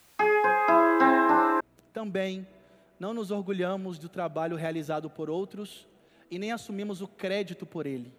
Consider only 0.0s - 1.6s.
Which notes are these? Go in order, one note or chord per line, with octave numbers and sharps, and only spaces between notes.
G#4
C5
E4
C4
D4